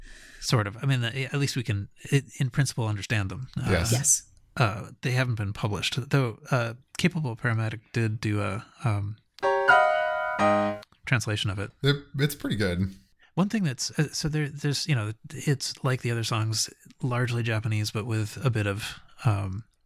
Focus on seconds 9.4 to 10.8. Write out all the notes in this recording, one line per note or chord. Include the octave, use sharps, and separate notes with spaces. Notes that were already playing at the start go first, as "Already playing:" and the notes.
G4 C#5 A#5
D#5 F5 F#5 B5 F6 F#6
G#2 D#5 G5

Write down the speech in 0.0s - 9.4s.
Sort of. I mean, at least we can, in principle, understand them. Uh, Yes. Yes. uh, they haven't been published, though. Uh, Capable Paramedic did do a um,